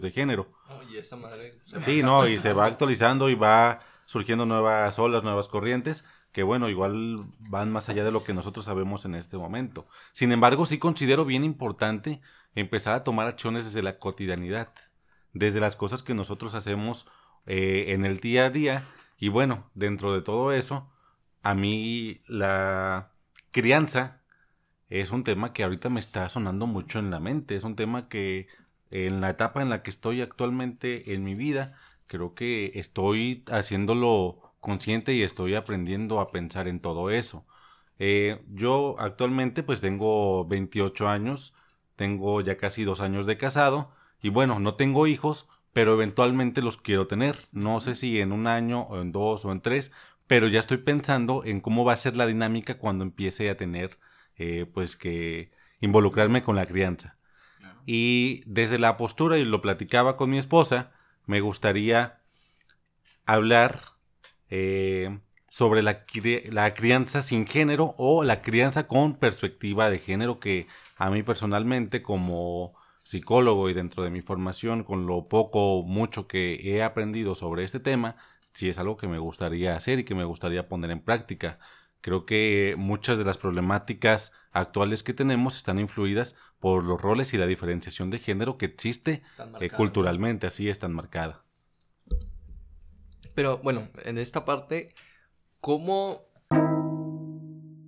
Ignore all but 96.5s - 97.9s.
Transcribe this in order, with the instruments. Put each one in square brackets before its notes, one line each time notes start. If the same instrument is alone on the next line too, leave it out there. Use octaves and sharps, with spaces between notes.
[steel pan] D#3 C4 D#4 E4